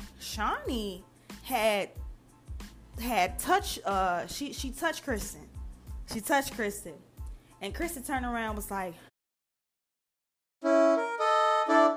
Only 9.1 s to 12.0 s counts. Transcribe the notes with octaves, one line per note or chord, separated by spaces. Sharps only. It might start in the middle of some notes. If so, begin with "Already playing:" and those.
C#4 E4
A#4
A4 D#5
D4 E4 A4 D5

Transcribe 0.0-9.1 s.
Shaunie had had touched uh she she touched Kristen. She touched Kristen. And Kristen turned around was like,